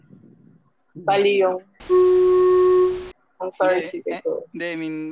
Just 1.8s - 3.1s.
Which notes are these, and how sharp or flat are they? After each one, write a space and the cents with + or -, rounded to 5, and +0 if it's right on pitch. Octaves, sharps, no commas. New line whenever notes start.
F#4 -20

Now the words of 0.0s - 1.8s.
bali yung,